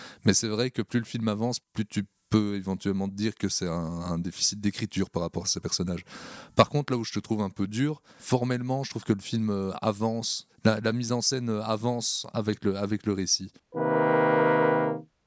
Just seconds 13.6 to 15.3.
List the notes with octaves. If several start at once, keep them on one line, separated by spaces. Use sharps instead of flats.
C3 D#3 A#3 B4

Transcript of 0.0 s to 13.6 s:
Mais c'est vrai que plus le film avance, plus tu peux éventuellement dire que c'est un, déficit d'écriture par rapport à ces personnages. Par contre, là où je te trouve un peu dur, formellement, je trouve que le film euh, avance, la, mise en scène euh, avance avec le, avec le récit.